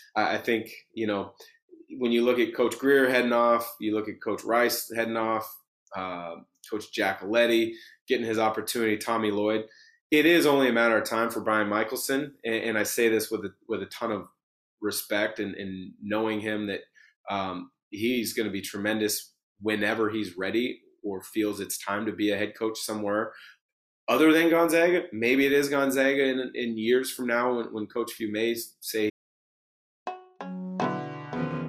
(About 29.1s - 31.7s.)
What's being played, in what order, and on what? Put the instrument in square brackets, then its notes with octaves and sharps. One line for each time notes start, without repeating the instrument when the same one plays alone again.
[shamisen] F#4
[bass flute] F#3 [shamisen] C#4
[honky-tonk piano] B2 D3 [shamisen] E3 B3 F#4
[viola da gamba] E2 F3 C#4 [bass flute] D#3 [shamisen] B3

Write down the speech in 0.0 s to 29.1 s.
I, I, think you know when you look at Coach Grier heading off, you look at Coach Rice heading off, uh, Coach Giacoletti getting his opportunity, Tommy Lloyd. It is only a matter of time for Brian Michaelson, and, and I say this with a, with a ton of respect and, and knowing him that um, he's going to be tremendous whenever he's ready or feels it's time to be a head coach somewhere other than Gonzaga. Maybe it is Gonzaga in, in years from now when, when Coach Few may say